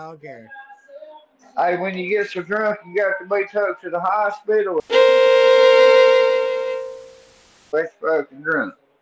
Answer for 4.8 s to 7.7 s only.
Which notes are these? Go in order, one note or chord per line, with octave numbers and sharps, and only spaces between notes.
A#4 C5